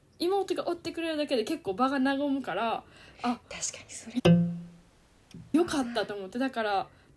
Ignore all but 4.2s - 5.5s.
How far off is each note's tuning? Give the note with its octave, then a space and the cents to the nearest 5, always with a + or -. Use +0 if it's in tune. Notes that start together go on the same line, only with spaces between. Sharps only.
F3 -30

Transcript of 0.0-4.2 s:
妹が追ってくれるだけで結構場が和むからあ確かにそれは。